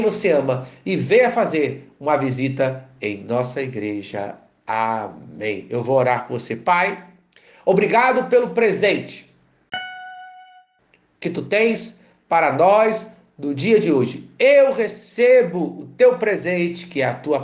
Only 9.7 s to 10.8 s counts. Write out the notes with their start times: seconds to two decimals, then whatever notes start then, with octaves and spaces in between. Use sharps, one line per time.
9.74 F#5